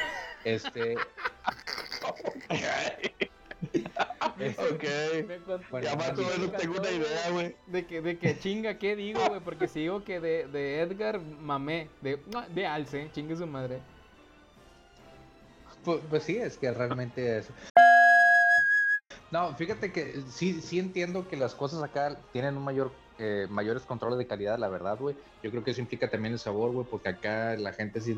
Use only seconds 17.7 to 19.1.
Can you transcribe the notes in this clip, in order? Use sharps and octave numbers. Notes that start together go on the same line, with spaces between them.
F5 G#6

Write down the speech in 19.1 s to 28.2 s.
No, fíjate que sí, sí entiendo que las cosas acá tienen un mayor, eh, mayores controles de calidad, la verdad, güey. Yo creo que eso implica también el sabor, güey, porque acá la gente sí es